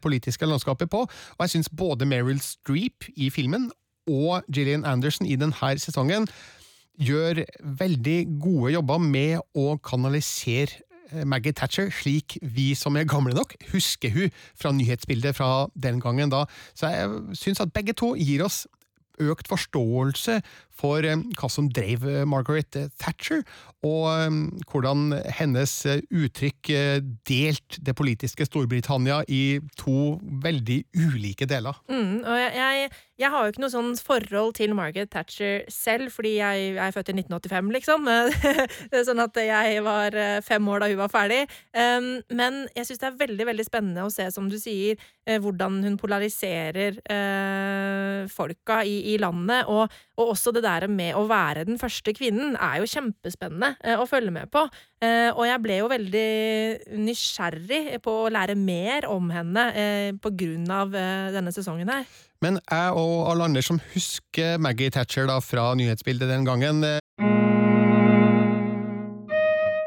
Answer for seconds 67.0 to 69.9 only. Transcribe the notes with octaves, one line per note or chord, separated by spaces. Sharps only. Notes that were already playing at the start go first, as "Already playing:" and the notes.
A#2 G#3
D#5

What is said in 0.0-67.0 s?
politiske landskapet på. Og jeg syns både Meryl Streep i filmen og Gillian Anderson i denne sesongen gjør veldig gode jobber med å kanalisere Maggie Thatcher, slik vi som er gamle nok, husker hun fra nyhetsbildet fra den gangen da. Så jeg syns at begge to gir oss økt forståelse for eh, hva som drev eh, Margaret Thatcher, og eh, hvordan hennes uttrykk delt det politiske Storbritannia i to veldig ulike deler. Mm, og jeg, jeg, jeg har jo ikke noe sånn forhold til Margaret Thatcher selv, fordi jeg, jeg er født i 1985, liksom. Sånn at jeg var fem år da hun var ferdig. Um, men jeg syns det er veldig veldig spennende å se, som du sier, hvordan hun polariserer folka i, i landet. Og, og også det der med å være den første kvinnen er jo kjempespennende eh, å følge med på. Eh, og jeg ble jo veldig nysgjerrig på å lære mer om henne eh, på grunn av denne sesongen her. Men jeg og alle andre som husker Maggie Thatcher da fra nyhetsbildet den gangen,